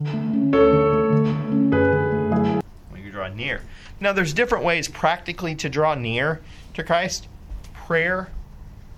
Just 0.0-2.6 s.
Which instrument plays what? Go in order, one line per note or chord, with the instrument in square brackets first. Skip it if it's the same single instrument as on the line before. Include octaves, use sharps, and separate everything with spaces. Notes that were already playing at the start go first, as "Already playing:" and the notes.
Already playing: [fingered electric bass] D3
A3
C#4
[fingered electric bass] D2 [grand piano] A4 C#5
[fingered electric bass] D3
A3
D3
A3
C#4
[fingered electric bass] F#2 [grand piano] G#4 B4
[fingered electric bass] D3
A3
[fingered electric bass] F#3 [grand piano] E4 G#4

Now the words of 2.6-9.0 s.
When you draw near. Now, there's different ways practically to draw near to Christ prayer,